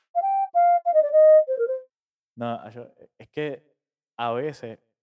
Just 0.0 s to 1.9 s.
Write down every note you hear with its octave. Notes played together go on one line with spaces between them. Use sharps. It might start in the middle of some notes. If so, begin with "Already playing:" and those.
F5
G5
F5
F5
D#5
D5
D#5
C5
A#4
C5